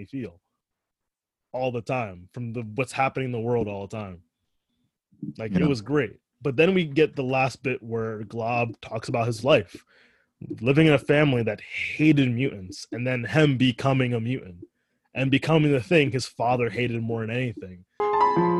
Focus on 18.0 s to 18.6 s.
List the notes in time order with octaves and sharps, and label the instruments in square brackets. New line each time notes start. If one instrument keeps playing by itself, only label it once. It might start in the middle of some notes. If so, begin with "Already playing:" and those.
Already playing: [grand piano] G#4 [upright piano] C6
[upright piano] A5
B5
[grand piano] F3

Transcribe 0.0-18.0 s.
feel all the time from the what's happening in the world all the time. Like Yeah. it was great. But then we get the last bit where Glob talks about his life, living in a family that hated mutants, and then him becoming a mutant and becoming the thing his father hated more than anything,